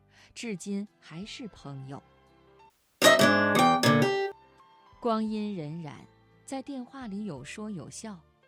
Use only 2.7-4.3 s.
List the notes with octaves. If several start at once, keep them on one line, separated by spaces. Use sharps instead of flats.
F#2 C4 D#4 D#5 E5
G#2 G#3 D4
E2 G5
A#2 D3
G4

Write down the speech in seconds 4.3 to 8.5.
光阴荏苒，在电话里有说有笑，